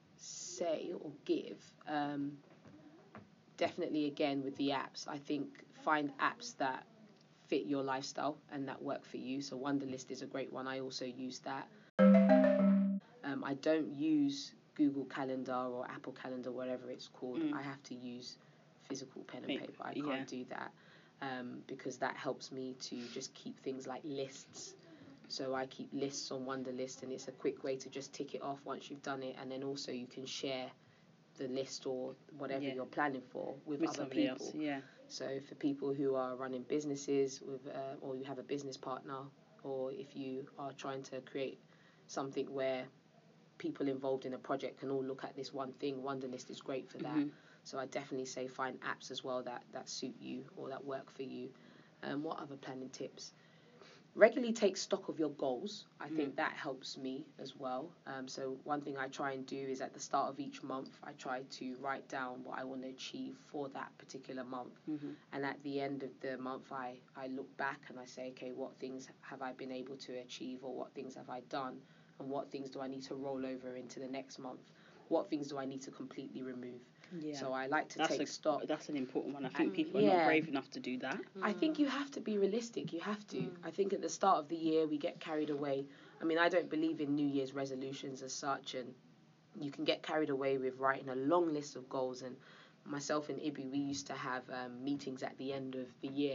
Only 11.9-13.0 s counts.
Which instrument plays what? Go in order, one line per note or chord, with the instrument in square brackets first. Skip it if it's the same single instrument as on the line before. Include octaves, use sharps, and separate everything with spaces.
[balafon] G3 C5
E5
C4 D#5
D5
G3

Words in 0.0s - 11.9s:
say or give, um, definitely again with the apps, I think find apps that fit your lifestyle and that work for you. So Wunderlist is a great one. I also use that.